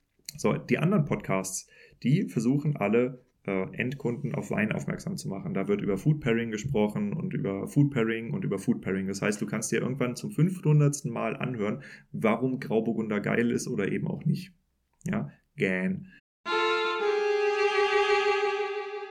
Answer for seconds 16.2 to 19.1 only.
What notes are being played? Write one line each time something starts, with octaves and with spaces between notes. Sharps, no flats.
F4 A4
G4 G#4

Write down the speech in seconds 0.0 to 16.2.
So, die anderen Podcasts, die versuchen alle äh, Endkunden auf Wein aufmerksam zu machen. Da wird über Food Pairing gesprochen und über Food Pairing und über Food Pairing. Das heißt, du kannst dir irgendwann zum 500. Mal anhören, warum Grauburgunder geil ist oder eben auch nicht. Ja, gähn.